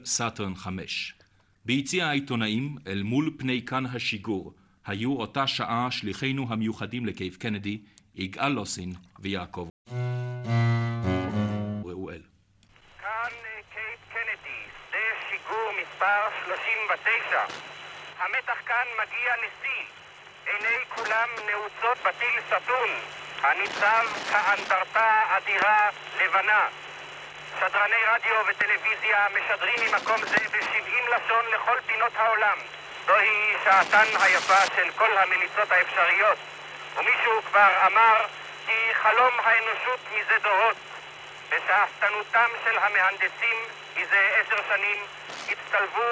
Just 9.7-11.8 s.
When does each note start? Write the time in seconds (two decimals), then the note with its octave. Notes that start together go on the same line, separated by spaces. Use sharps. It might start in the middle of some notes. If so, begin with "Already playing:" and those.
9.89 B2
10.46 A#2
11.04 F#2
11.32 G#2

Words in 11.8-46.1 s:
ראואל. כאן קייפ קנדי, שדה שיגור מספר 39. המתח כאן מגיע לשיא. עיני כולם נעוצות בטיל סאטורן, הניצב כאנדרטה אדירה לבנה. שדרני רדיו וטלוויזיה משדרים ממקום זה ב-70 לשון לכל פינות העולם. זוהי שעתן היפה של כל המליצות האפשריות, ומישהו כבר אמר כי חלום האנושות מזה דורות. בשאפתנותם של המהנדסים מזה עשר שנים הצטלבו